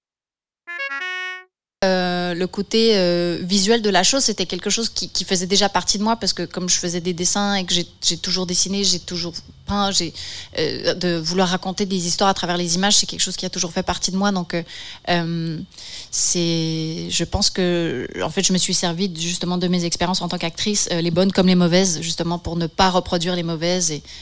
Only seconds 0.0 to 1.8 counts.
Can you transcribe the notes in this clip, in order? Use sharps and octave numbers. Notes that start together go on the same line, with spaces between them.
F4
C#5
C#4
F#4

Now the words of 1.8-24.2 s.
euh, le côté euh, visuel de la chose, c'était quelque chose qui, qui, faisait déjà partie de moi parce que comme je faisais des dessins et que j'ai toujours dessiné, j'ai toujours peint, j'ai euh, de vouloir raconter des histoires à travers les images, c'est quelque chose qui a toujours fait partie de moi. Donc, euh, c'est, je pense que, en fait, je me suis servi justement de mes expériences en tant qu'actrice, les bonnes comme les mauvaises, justement pour ne pas reproduire les mauvaises et,